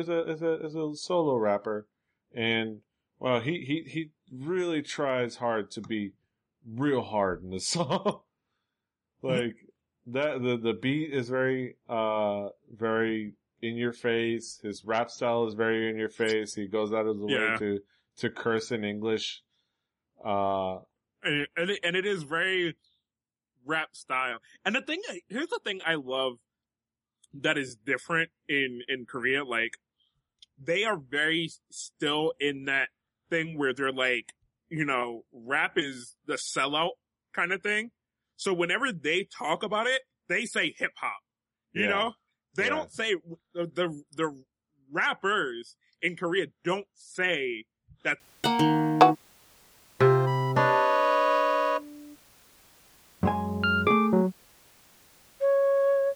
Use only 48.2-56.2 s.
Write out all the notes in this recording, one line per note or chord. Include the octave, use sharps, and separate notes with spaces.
A#3 F#5
D#3
E3 F#4
C3 F4 C5
B5
D4 B4 C#5 D#5
F#2 G#3 G#5
F6
A3 G#4 D6
F#3
C#5